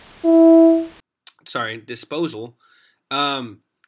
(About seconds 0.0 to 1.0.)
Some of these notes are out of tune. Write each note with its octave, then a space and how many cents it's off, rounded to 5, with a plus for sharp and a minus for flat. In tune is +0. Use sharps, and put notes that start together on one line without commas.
E4 -5